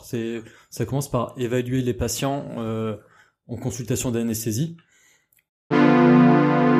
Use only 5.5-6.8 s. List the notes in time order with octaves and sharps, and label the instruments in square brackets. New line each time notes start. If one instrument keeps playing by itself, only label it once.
[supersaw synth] D3 F3 B3 F4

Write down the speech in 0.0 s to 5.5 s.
C'est, ça commence par évaluer les patients euh, en consultation d'anesthésie